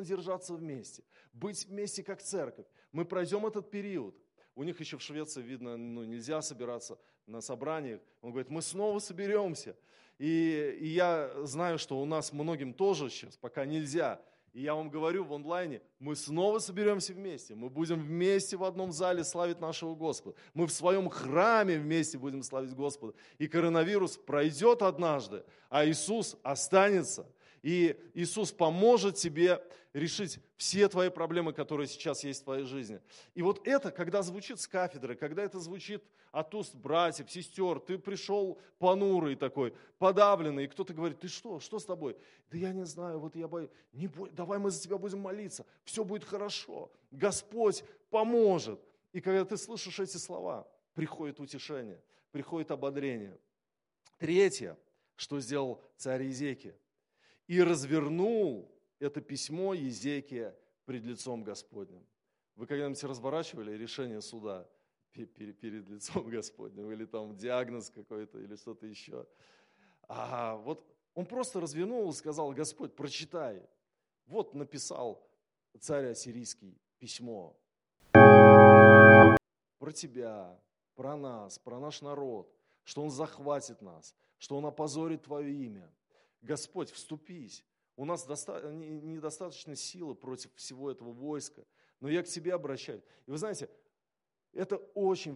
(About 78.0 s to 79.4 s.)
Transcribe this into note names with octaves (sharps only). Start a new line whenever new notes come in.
G#2 B2 E4 G#4 C#5 G5